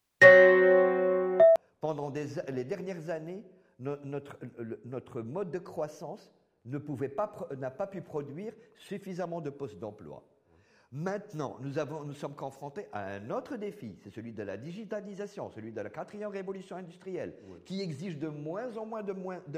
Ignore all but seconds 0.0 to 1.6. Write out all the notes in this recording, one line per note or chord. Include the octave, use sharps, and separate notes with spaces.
F#3 C4 F#4 C#5 A#6
E5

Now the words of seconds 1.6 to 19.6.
pendant les dernières années, notre, notre mode de croissance pas, n'a pas pu produire suffisamment de postes d'emploi. Maintenant, nous, avons, nous sommes confrontés à un autre défi, c'est celui de la digitalisation, celui de la quatrième révolution industrielle, qui exige de moins en moins de, moins de